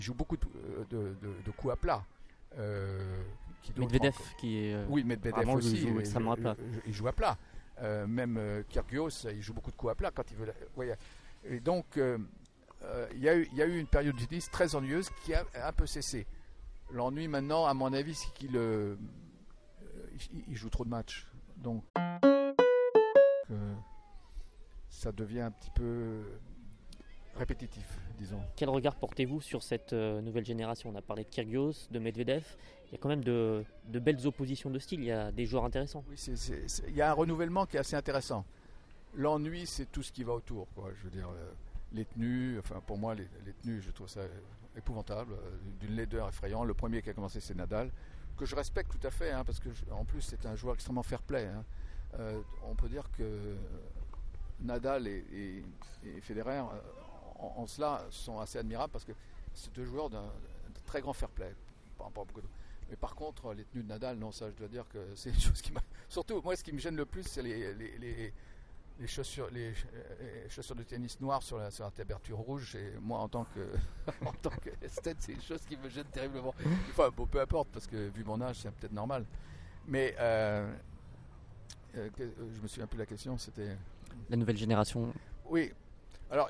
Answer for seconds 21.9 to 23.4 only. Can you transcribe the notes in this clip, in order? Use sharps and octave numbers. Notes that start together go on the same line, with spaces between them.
F3
C#4
B4
A4
C#5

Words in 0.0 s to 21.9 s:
joue beaucoup de, coups à plat. Euh, Medvedev qui est euh, oui Medvedev aussi joue extrêmement à plat. il joue à plat même Kyrgios il joue beaucoup de coups à plat quand il veut et donc euh, il y, a eu, une période de tennis très ennuyeuse qui a un peu cessé. L'ennui maintenant, à mon avis, c'est qu'il euh, il joue trop de matchs. Donc